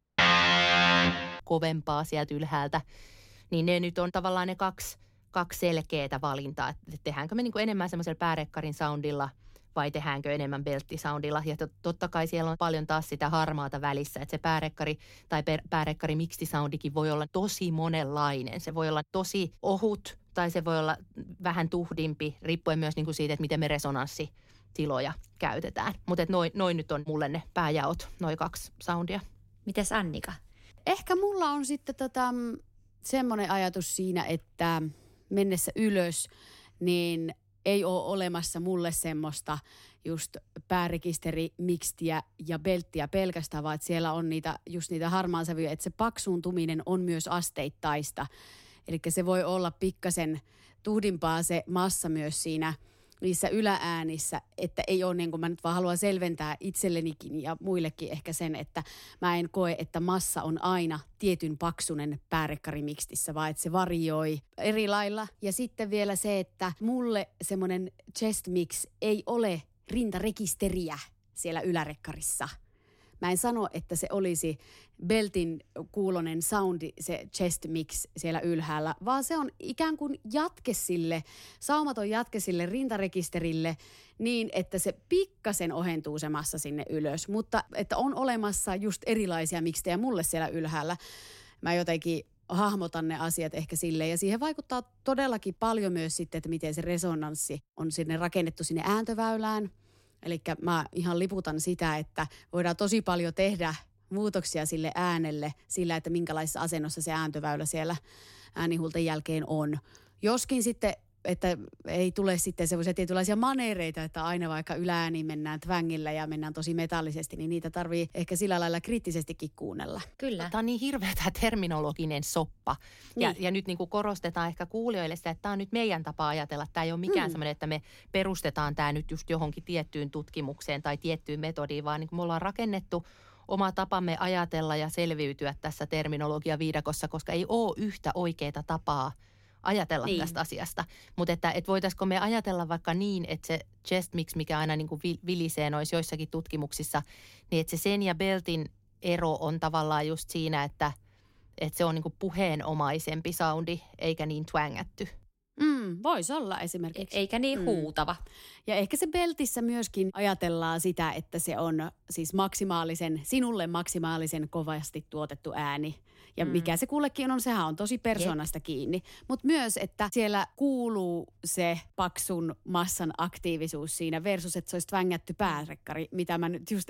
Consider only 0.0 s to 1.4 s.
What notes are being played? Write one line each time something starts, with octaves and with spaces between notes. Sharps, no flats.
F2 F3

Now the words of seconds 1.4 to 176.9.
kovempaa sieltä ylhäältä. Niin ne nyt on tavallaan ne kaksi, kaksi selkeää valintaa, että tehdäänkö me niin kuin enemmän semmoisella päärekkarin soundilla vai tehdäänkö enemmän belttisoundilla. Ja totta kai siellä on paljon taas sitä harmaata välissä, että se päärekkari tai päärekkari mikstisoundikin voi olla tosi monenlainen. Se voi olla tosi ohut tai se voi olla vähän tuhdimpi, riippuen myös niin kuin siitä, että miten me resonanssi tiloja käytetään. Mutta noin noi nyt on mulle ne pääjaot, noin kaksi soundia. Mites Annika? Ehkä mulla on sitten tota, semmoinen ajatus siinä, että mennessä ylös, niin ei ole olemassa mulle semmoista just päärekisteri, mikstiä ja belttiä pelkästään, vaan että siellä on niitä, just niitä harmaansävyjä, että se paksuuntuminen on myös asteittaista. Eli se voi olla pikkasen tuhdimpaa se massa myös siinä niissä ylääänissä, että ei ole niin kuin mä nyt vaan haluan selventää itsellenikin ja muillekin ehkä sen, että mä en koe, että massa on aina tietyn paksunen päärekkarimikstissä, vaan että se varioi eri lailla. Ja sitten vielä se, että mulle semmoinen chest mix ei ole rintarekisteriä siellä ylärekkarissa– Mä en sano, että se olisi beltin kuulonen soundi, se chest mix siellä ylhäällä, vaan se on ikään kuin jatke sille, saumaton jatke sille rintarekisterille niin, että se pikkasen ohentuu se massa sinne ylös. Mutta että on olemassa just erilaisia mikstejä mulle siellä ylhäällä. Mä jotenkin hahmotan ne asiat ehkä sille Ja siihen vaikuttaa todellakin paljon myös sitten, että miten se resonanssi on sinne rakennettu sinne ääntöväylään– Eli mä ihan liputan sitä, että voidaan tosi paljon tehdä muutoksia sille äänelle sillä, että minkälaisessa asennossa se ääntöväylä siellä äänihulten jälkeen on. Joskin sitten että ei tule sitten semmoisia tietynlaisia manereita, että aina vaikka ylääni mennään twängillä ja mennään tosi metallisesti, niin niitä tarvii ehkä sillä lailla kriittisestikin kuunnella. Kyllä. Tämä on niin hirveä tämä terminologinen soppa. Niin. Ja, ja nyt niin kuin korostetaan ehkä kuulijoille sitä, että tämä on nyt meidän tapa ajatella. Tämä ei ole mikään hmm. semmoinen, että me perustetaan tämä nyt just johonkin tiettyyn tutkimukseen tai tiettyyn metodiin, vaan niin kuin me ollaan rakennettu oma tapamme ajatella ja selviytyä tässä terminologia-viidakossa, koska ei ole yhtä oikeaa tapaa– ajatella niin. tästä asiasta. Mutta että, että voitaisiko me ajatella vaikka niin, että se chest mix, mikä aina niin kuin vilisee noissa joissakin tutkimuksissa, niin että se sen ja beltin ero on tavallaan just siinä, että, että se on niin kuin puheenomaisempi soundi eikä niin twangätty. Mm, voisi olla esimerkiksi. Eikä niin mm. huutava. Ja ehkä se beltissä myöskin ajatellaan sitä, että se on siis maksimaalisen, sinulle maksimaalisen kovasti tuotettu ääni. Ja mm. mikä se kullekin on, sehän on tosi persoonasta Jep. kiinni. Mutta myös, että siellä kuuluu se paksun massan aktiivisuus siinä versus, että se olisi tvängätty päärekkari, mitä mä nyt just